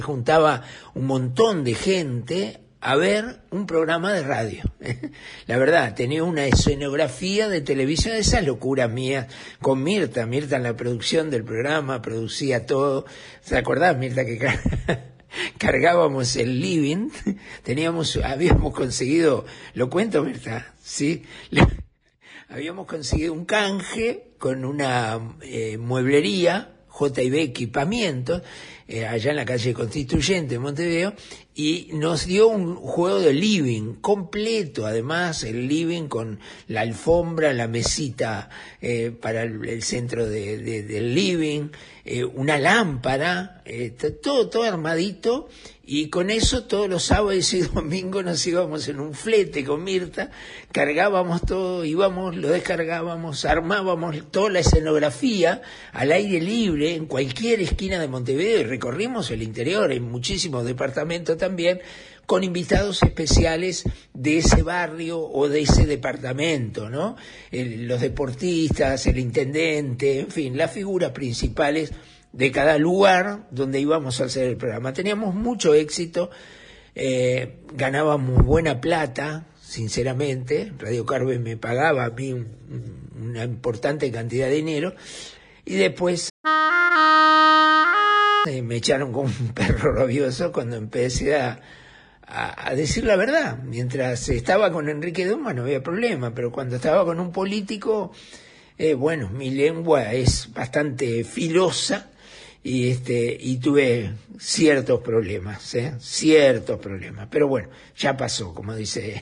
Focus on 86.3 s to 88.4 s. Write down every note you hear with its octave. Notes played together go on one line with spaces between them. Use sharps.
D#4
F4
F4
D#4
F4
G#4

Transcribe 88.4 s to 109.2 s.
eh, me echaron como un perro rabioso cuando empecé a, a, decir la verdad. Mientras estaba con Enrique Duma no había problema, pero cuando estaba con un político, eh, bueno, mi lengua es bastante filosa y este y tuve ciertos problemas, ¿eh? ciertos problemas, pero bueno, ya pasó, como dice